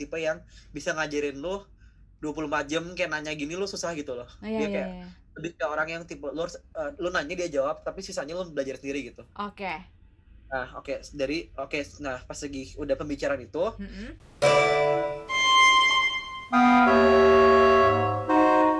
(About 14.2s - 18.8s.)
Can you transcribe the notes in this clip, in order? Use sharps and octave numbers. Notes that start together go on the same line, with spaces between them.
D3 E4 C5 D5
C6
B3 F5 G5 D#6
D#2 C#5 E5
G#2
D#4 F#4 C5